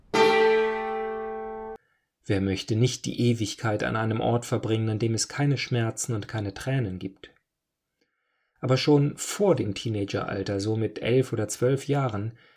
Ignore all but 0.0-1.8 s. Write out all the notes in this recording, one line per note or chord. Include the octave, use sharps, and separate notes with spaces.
A3 G4 A4